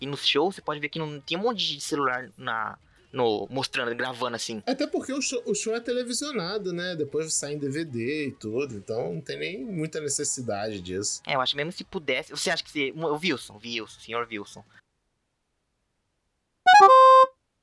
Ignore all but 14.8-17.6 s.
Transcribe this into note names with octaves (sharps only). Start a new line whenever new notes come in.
F#5
G#5
G4
C5